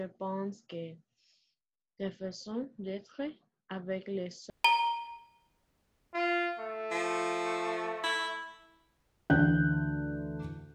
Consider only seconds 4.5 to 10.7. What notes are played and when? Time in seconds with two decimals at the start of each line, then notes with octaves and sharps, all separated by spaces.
4.64 A#5 G7
6.14 F4
6.59 A3
6.91 F3
8.04 E4
9.30 D2 D3 E3 F#6 G6